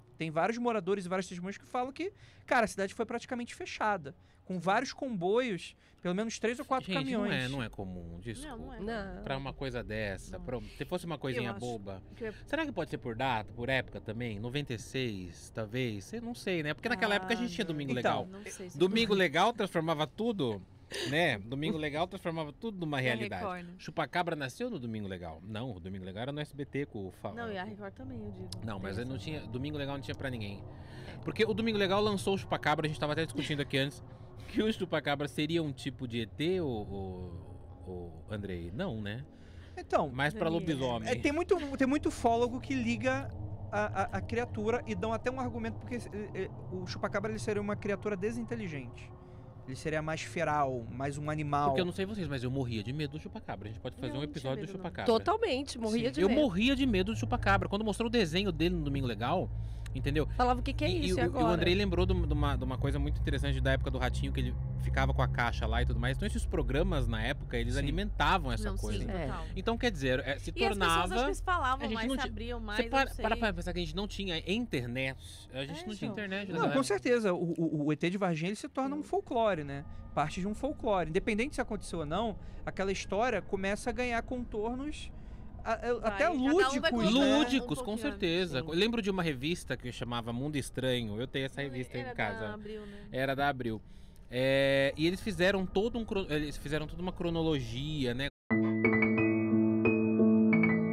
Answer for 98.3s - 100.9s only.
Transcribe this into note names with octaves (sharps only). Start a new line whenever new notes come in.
A2 B6
A3 C#7
B6
C#7
A2 D#7
A2
A3 D#7
A3
E3 C#7
C#7
B6